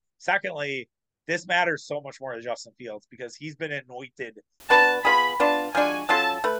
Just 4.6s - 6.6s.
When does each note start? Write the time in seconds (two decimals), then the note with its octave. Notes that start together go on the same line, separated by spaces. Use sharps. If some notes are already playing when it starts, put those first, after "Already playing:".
4.70 B3 D4 F#4 B4 A5
5.05 B3 F4 G#4 B5
5.40 B3 D4 F4 A5
5.74 F3 G#3 D4 F#4 G#5
6.09 F#3 C#4 F4 A4 A5
6.44 A3 B4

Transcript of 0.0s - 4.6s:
Secondly, this matters so much more to Justin Fields because he's been anointed